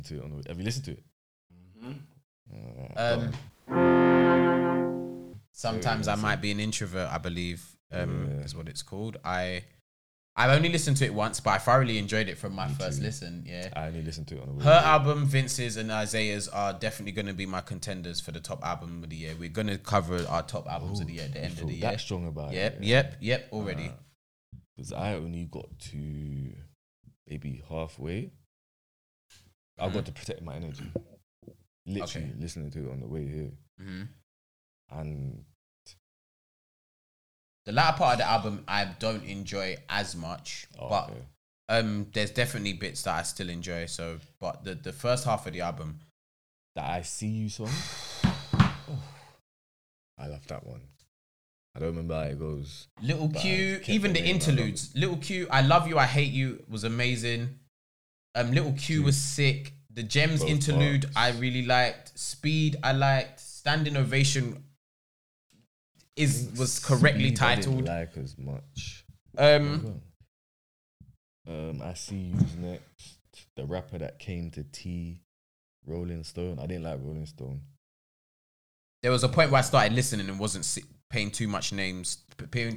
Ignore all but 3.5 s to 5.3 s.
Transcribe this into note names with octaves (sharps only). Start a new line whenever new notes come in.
C3 F3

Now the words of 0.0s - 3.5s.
to it on the. Have you listened to it? Mm-hmm. Alright, Um,